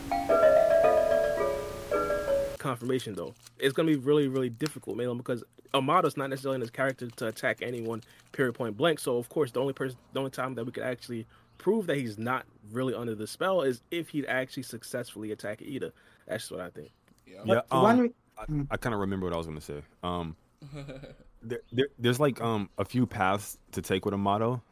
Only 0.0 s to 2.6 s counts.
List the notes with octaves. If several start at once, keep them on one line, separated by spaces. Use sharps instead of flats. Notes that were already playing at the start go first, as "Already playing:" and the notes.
Already playing: C#4 E4
F5 G5
D#4 G#4 B4 D5 E5
C#5 D#5
E5 F#5
D5 E5
F4 A4 C#5 D#5 F5
D5 E5
D5 E5
D5
F4 G#4 C#5
D#4 G#4 B4 D5
D5
C#5